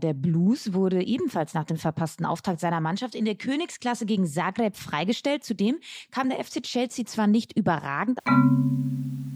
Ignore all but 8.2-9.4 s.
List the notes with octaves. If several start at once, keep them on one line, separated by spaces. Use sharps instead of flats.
C#3 G#3 B3 C4